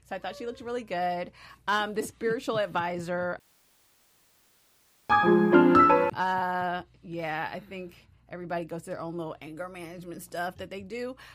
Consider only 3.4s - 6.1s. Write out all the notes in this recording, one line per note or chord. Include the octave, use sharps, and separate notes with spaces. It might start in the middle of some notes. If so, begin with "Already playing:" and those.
G#5 D6 D#6 G#6
F3 G#3
F3 C4 D4 C5 F6
E6 B6
B4 C#5 A5 D#7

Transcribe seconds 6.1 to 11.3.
Uh, yeah, I think everybody goes to their own little anger management stuff that they do.